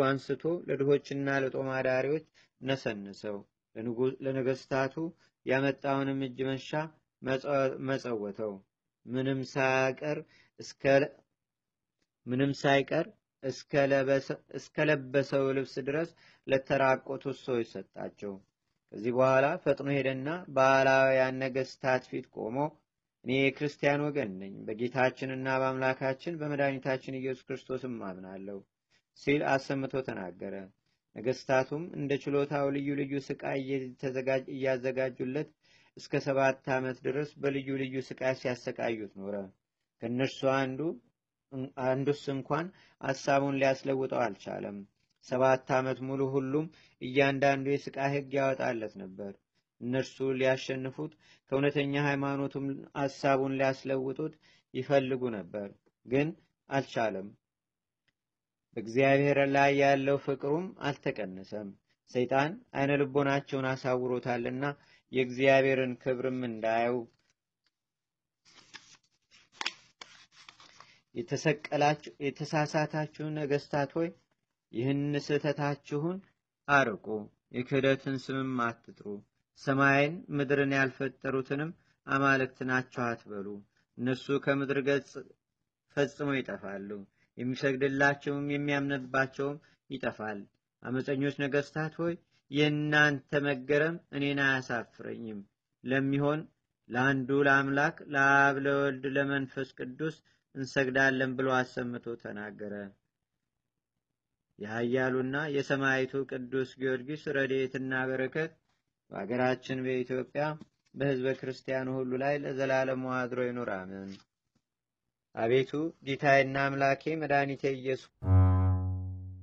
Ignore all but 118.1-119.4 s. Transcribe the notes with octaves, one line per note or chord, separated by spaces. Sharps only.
F#2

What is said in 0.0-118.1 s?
አንስቶ ለድሆችና ለጦማዳሪዎች ነሰንሰው ለነገስታቱ ያመጣውንም እጅ መንሻ መጸወተው። ምንም ሳይቀር ምንም ሳይቀር እስከለበሰው ልብስ ድረስ ለተራቆቱት ሰዎች ሰጣቸው። ከዚህ በኋላ ፈጥኖ ሄደና በአላውያን ነገስታት ፊት ቆሞ እኔ የክርስቲያን ወገን ነኝ፣ በጌታችንና በአምላካችን በመድኃኒታችን ኢየሱስ ክርስቶስም አምናለሁ ሲል አሰምቶ ተናገረ። ነገስታቱም እንደ ችሎታው ልዩ ልዩ ስቃይ እያዘጋጁለት እስከ ሰባት ዓመት ድረስ በልዩ ልዩ ስቃይ ሲያሰቃዩት ኖረ። ከእነርሱ አንዱ አንዱስ እንኳን ሐሳቡን ሊያስለውጠው አልቻለም። ሰባት ዓመት ሙሉ ሁሉም እያንዳንዱ የስቃይ ሕግ ያወጣለት ነበር። እነርሱ ሊያሸንፉት ከእውነተኛ ሃይማኖቱም ሐሳቡን ሊያስለውጡት ይፈልጉ ነበር፣ ግን አልቻለም። በእግዚአብሔር ላይ ያለው ፍቅሩም አልተቀነሰም። ሰይጣን አይነ ልቦናቸውን አሳውሮታልና የእግዚአብሔርን ክብርም እንዳያዩ የተሳሳታችሁ ነገስታት ሆይ ይህን ስህተታችሁን አርቁ፣ የክህደትን ስምም አትጥሩ። ሰማይን ምድርን ያልፈጠሩትንም አማልክት ናቸው አትበሉ። እነሱ ከምድር ገጽ ፈጽመው ይጠፋሉ። የሚሰግድላቸውም የሚያምንባቸውም ይጠፋል። አመፀኞች ነገስታት ሆይ የእናንተ መገረም እኔን አያሳፍረኝም። ለሚሆን ለአንዱ ለአምላክ ለአብ ለወልድ ለመንፈስ ቅዱስ እንሰግዳለን ብሎ አሰምቶ ተናገረ። የኃያሉና የሰማይቱ ቅዱስ ጊዮርጊስ ረድኤትና በረከት በአገራችን በኢትዮጵያ በሕዝበ ክርስቲያኑ ሁሉ ላይ ለዘላለሙ አድሮ ይኑር፣ አሜን። አቤቱ ጌታዬና አምላኬ መድኃኒቴ ኢየሱስ